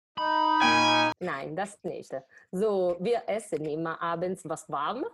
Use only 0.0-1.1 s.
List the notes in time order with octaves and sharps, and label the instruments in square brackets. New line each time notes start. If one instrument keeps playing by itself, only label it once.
[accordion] D#4 [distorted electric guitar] B5
[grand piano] A#2 G5 G#6 [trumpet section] C#4 G#5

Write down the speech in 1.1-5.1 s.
Nein, das nicht. So, wir essen immer abends was warm.